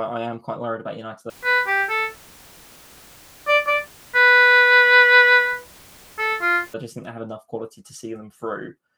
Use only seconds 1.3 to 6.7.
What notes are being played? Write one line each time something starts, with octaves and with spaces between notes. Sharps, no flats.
B4
G4
A4
D5
D5
B4
A4
F4